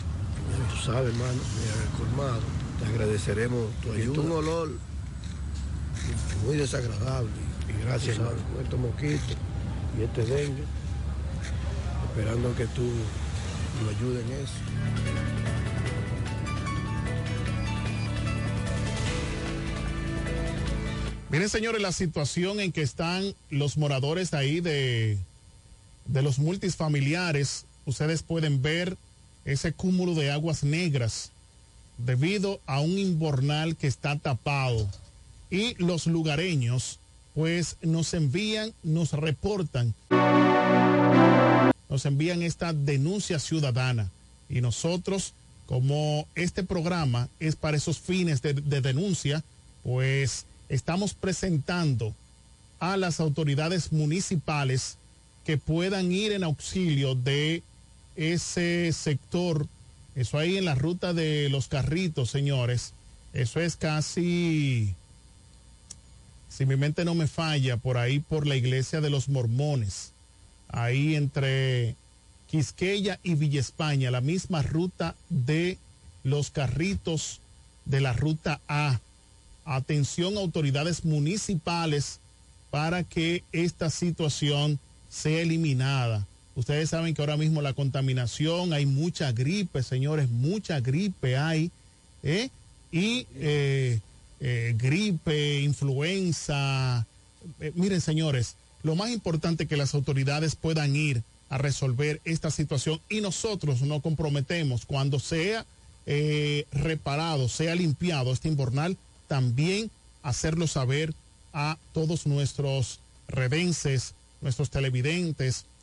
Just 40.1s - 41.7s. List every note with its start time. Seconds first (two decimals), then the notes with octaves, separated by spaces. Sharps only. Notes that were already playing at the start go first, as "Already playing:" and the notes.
Already playing: B2 F#3 D4 F#4
40.34 D4
40.73 B2 F#3 D4
41.11 C4 E4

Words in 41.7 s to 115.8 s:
nos envían esta denuncia ciudadana. Y nosotros, como este programa es para esos fines de, de denuncia, pues estamos presentando a las autoridades municipales que puedan ir en auxilio de ese sector. Eso ahí en la ruta de los carritos, señores. Eso es casi, si mi mente no me falla, por ahí por la iglesia de los mormones. Ahí entre Quisqueya y Villa España, la misma ruta de los carritos de la ruta A. Atención autoridades municipales para que esta situación sea eliminada. Ustedes saben que ahora mismo la contaminación, hay mucha gripe, señores, mucha gripe hay, ¿eh? Y eh, eh, gripe, influenza. Miren, señores, lo más importante es que las autoridades puedan ir a resolver esta situación y nosotros nos comprometemos cuando sea reparado, sea limpiado este invernal, también hacerlo saber a todos nuestros redenses, nuestros televidentes,